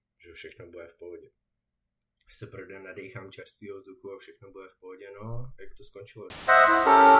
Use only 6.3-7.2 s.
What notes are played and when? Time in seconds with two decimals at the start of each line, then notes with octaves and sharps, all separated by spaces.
6.48 C5 D#5 E5 F#5
6.68 E4
6.85 C#4 G4 A4 A#4